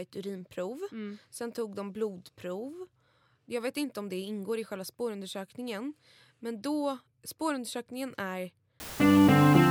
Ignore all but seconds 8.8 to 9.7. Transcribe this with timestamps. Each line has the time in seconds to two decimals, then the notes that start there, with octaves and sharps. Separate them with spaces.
9.00 G2 D4
9.28 D3 C4
9.55 F3 C4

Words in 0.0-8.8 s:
ett urinprov. Mm. Sen tog de blodprov. Jag vet inte om det ingår i själva spårundersökningen. Men då, spårundersökningen är